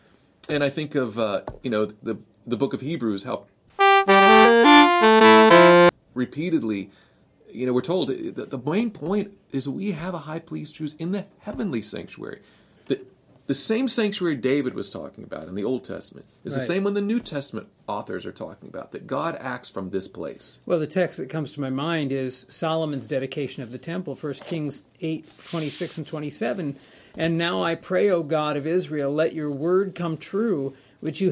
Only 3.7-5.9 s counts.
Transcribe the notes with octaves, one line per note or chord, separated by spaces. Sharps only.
G4
G3 G4
G3
A3
A#3
D4 F4
A3
A3 E4
F3 E4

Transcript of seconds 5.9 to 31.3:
repeatedly you know, we're told that the main point is we have a high priest who's in the heavenly sanctuary. The, the same sanctuary David was talking about in the Old Testament is right. the same one the New Testament authors are talking about, that God acts from this place. Well, the text that comes to my mind is Solomon's dedication of the temple, 1 Kings 8, 26 and 27. And now I pray, O God of Israel, let your word come true, which you